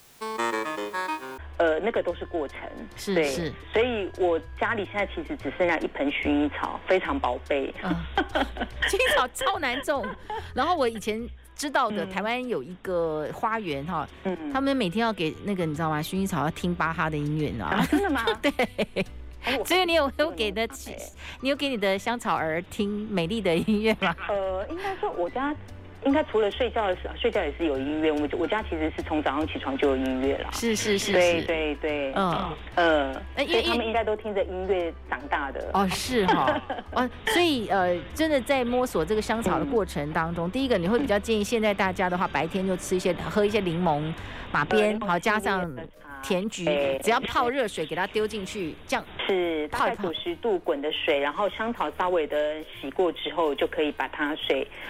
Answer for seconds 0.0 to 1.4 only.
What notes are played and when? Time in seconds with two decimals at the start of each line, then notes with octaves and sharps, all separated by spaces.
0.21 A3
0.38 A#2
0.52 A2
0.65 D#3
0.77 G#2
0.93 F#3
1.08 D#4
1.21 C3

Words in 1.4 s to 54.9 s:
呃，那个都是过程，是是。所以我家里现在其实只剩下一盆薰衣草，非常宝贝。薰衣草超难种，然后我以前。知道的，台湾有一个花园哈，嗯，他们每天要给那个你知道吗？薰衣草要听巴哈的音乐呢。真的吗？对，所以你有有给的，你有给你的香草儿听美丽的音乐吗？呃，应该说我家。应该除了睡觉的时候，睡觉也是有音乐。我们我家其实是从早上起床就有音乐了。是是是，对对对，嗯呃，因为他们应该都听着音乐长大的。哦，是哈，哦，所以呃，真的在摸索这个香草的过程当中，第一个你会比较建议现在大家的话，白天就吃一些，喝一些柠檬马鞭，好加上。甜菊，只要泡热水给它丢进去，这样是大概九十度滚的水，然后香草稍微的洗过之后，就可以把它水